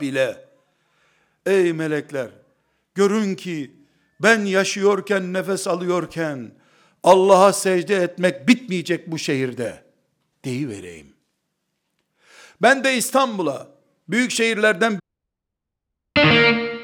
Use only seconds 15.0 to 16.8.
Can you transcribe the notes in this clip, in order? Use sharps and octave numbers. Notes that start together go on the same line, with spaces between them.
D4
D#3
A#3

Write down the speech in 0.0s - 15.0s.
bile. Ey melekler, görün ki ben yaşıyorken, nefes alıyorken Allah'a secde etmek bitmeyecek bu şehirde. Deyivereyim. Ben de İstanbul'a, büyük şehirlerden